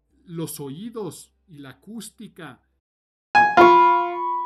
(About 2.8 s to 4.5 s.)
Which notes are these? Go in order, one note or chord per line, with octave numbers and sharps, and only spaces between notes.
G#5
F4 B5 C#6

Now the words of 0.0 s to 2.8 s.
los oídos y la acústica